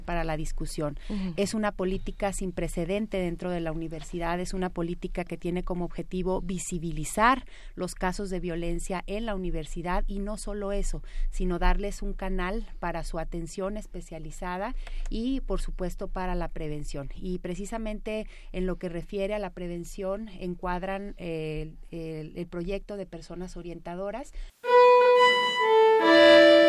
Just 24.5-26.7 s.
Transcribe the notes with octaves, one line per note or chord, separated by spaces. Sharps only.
B4
B5
A4
E4 D5